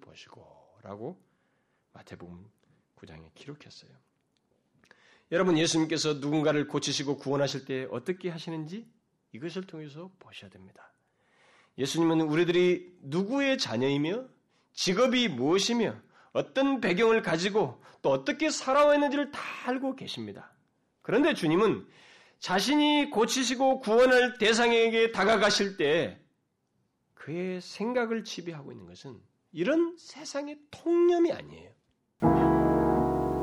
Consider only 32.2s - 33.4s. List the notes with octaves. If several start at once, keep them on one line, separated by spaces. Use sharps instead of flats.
C#2 C#3 E3 A#3 E4
F#4
E4
D#4
A#4
G#4
F#4
C#2 C#3 E3 A#3 E4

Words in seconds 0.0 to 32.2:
보시고 라고 마태복음 9장에 기록했어요. 여러분 예수님께서 누군가를 고치시고 구원하실 때 어떻게 하시는지 이것을 통해서 보셔야 됩니다. 예수님은 우리들이 누구의 자녀이며 직업이 무엇이며 어떤 배경을 가지고 또 어떻게 살아왔는지를 다 알고 계십니다. 그런데 주님은 자신이 고치시고 구원할 대상에게 다가가실 때 그의 생각을 지배하고 있는 것은 이런 세상의 통념이 아니에요.